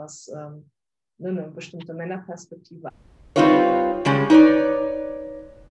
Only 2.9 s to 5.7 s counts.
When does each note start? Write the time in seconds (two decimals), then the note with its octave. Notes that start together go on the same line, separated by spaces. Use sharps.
3.36 G3 C4 D#4 F4 B4 C#5
4.05 C#3 G3 G#3 C#4
4.30 D#4 B4 C#5 D5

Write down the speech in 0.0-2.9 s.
was ähm, ne, eine bestimmte Männerperspektive